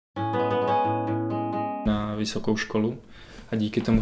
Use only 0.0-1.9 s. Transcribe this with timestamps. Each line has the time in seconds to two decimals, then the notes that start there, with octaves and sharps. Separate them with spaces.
0.16 A2 C#4
0.33 B3
0.39 G#3
0.50 B3
0.61 G#3
0.67 C#4
0.84 A2
1.07 A2
1.30 G#3
1.52 G#3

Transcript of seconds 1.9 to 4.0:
na vysokou školu a díky tomu